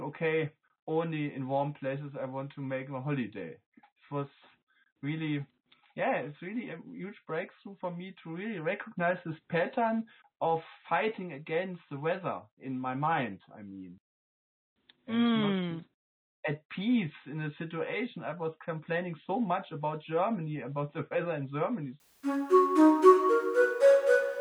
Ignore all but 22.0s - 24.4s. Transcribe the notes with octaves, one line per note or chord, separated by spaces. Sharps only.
C#4
F#4
D#4
F#4
A#4
B4
C#5
B4